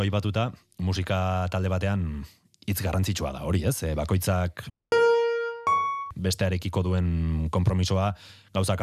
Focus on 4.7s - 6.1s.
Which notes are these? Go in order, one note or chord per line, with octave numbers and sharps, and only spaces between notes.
A#4
C#6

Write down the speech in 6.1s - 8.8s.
bestearekiko duen konpromisoa gauzak